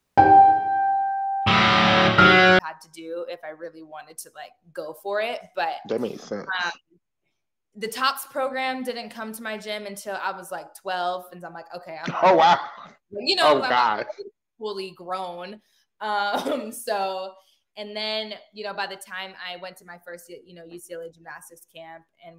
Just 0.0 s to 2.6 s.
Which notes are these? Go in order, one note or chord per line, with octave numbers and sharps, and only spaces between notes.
G5
A2 F#3
F#3 F6